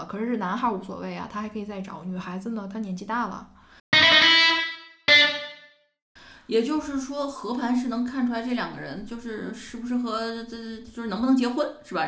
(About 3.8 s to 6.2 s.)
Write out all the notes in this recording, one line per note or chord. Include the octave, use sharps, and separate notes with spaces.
D#4
E4
D#4
E4
D4